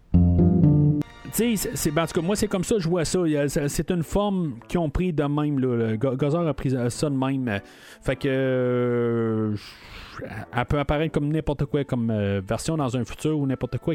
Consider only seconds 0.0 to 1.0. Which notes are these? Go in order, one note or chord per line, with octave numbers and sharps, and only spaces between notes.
F2
G2 F3
D3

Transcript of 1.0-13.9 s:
C'est- ben, moi, c'est comme ça, je vois ça. C'est une forme qu'ils ont pris de même. Là. Gozer a pris ça de même. Fait que. Elle peut apparaître comme n'importe quoi, comme euh, version dans un futur ou n'importe quoi